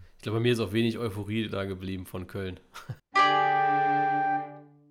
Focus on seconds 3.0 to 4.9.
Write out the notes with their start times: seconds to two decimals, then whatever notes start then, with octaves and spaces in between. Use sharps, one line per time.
3.15 D3 D4 G4 G#4 D5 G5